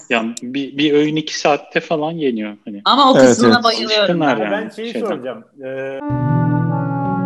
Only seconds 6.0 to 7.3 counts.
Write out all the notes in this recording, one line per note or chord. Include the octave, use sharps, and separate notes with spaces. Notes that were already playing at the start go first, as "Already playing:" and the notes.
Already playing: D4
B2
D3
E3
C#4
F#3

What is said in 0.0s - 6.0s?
Yani bir, bir öğün iki saatte falan yeniyor. Hani. Ama o Evet, kısmına evet. bayılıyorum. Alışkınlar Ya yani. ben şeyi şeyden. soracağım. Ee,